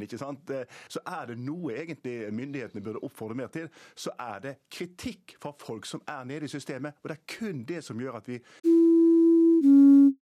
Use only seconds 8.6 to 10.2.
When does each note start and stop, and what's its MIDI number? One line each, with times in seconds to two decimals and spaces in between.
8.64 9.61 64
9.62 10.07 61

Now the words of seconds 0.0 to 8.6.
ikke sant? Eh, så er det noe egentlig myndighetene burde oppfordre mer til, så er det kritikk fra folk som er nede i systemet. Og det er kun det som gjør at vi